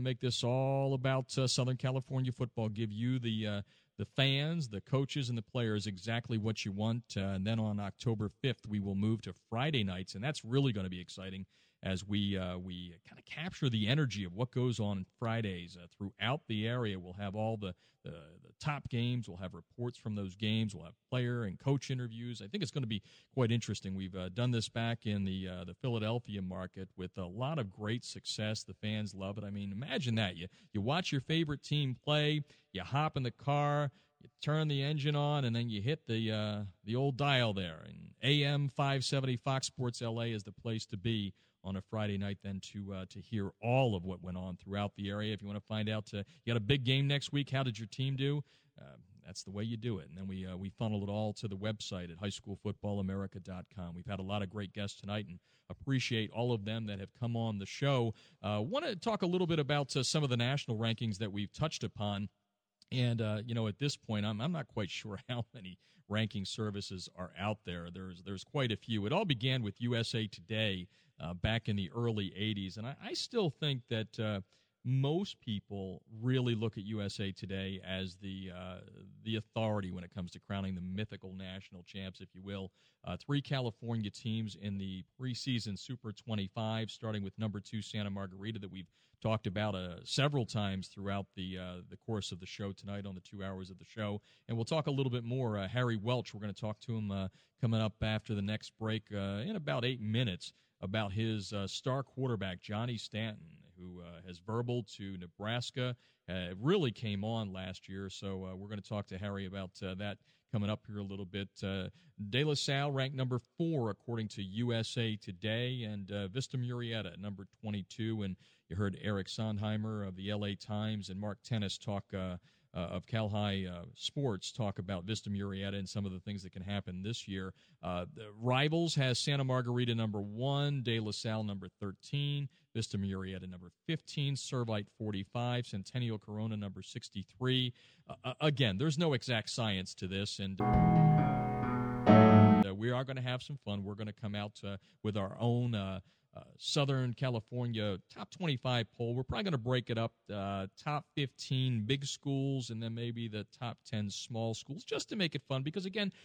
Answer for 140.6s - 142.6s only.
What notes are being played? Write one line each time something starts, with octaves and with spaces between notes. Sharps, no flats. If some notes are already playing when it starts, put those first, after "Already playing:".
Already playing: B2 G#3 D#4
E3
D#3
C#3
B2
A2 F#3 A3 D#4
G#2